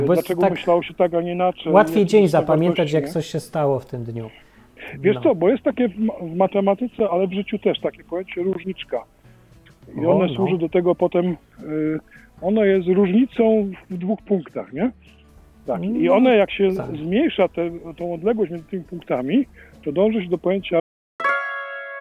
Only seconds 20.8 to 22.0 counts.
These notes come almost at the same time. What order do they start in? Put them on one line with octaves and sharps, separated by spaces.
E5 C#5 F5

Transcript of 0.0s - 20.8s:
e, bo dlaczego tak myślało się tak, a nie inaczej. łatwiej dzień zapamiętać, jak coś się stało w tym dniu. Wiesz No. co, bo jest takie w, ma- w matematyce, ale w życiu też takie pojęcie różniczka. I O, one no. służy do tego potem, y, ono jest różnicą w dwóch punktach, nie? Tak. I No, one jak się tak. zmniejsza tę tą odległość między tymi punktami, to dąży się do pojęcia